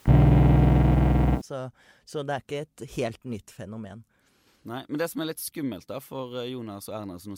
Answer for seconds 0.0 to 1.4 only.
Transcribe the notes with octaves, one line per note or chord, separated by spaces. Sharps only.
B1 D3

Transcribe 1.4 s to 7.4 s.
Så, så det er ikke et helt nytt fenomen. Nei, men det som er litt skummelt da for eh, Jonas og Erna som nå